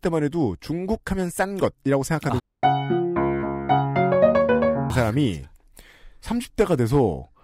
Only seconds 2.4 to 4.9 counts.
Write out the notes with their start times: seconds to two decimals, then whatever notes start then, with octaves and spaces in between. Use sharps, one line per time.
2.63 C#3 F#5
2.90 F3
3.16 C#2
3.42 C#2
3.69 C#3 F#5
3.96 F#3 F5
4.12 C#5
4.22 D#2 D#5
4.35 C#5
4.48 D#2 B4
4.62 C#5
4.75 C#3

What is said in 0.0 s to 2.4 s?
때만 해도 중국 하면 싼 것이라고 생각하던